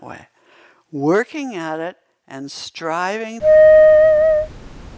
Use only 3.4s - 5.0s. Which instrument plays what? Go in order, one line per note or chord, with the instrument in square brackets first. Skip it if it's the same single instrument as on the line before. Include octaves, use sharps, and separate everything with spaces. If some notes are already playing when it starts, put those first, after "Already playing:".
[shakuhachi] D#5